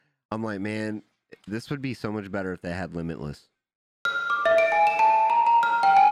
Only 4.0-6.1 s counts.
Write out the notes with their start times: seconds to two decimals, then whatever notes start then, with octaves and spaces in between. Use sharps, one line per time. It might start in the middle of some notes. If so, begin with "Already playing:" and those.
4.05 F6
4.30 D6
4.46 E5
4.58 D7
4.72 G#5
4.87 E7
4.99 A5
5.30 A#5
5.47 A#5
5.63 F6
5.83 G5
5.97 G#5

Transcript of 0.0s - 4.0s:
I'm like, man, this would be so much better if they had Limitless.